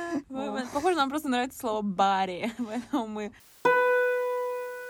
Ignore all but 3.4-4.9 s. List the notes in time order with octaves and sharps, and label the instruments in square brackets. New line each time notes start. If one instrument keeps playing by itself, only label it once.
[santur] B4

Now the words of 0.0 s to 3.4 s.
Вы- Похоже, нам просто нравится слово body. Поэтому мы...